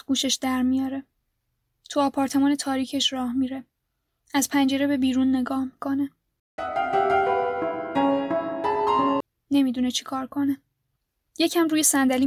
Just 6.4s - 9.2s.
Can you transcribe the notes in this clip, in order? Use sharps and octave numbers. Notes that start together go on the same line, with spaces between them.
D#5 E5 F#5
F5 G5
G4 E5 F#5
F5 G5
B4
E4
C#4 G#5 A#5
E4
G#4 A5 B5
A#5 C6
C#4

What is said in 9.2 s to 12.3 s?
نمی‌دونه چی کار کنه. یکم روی صندلی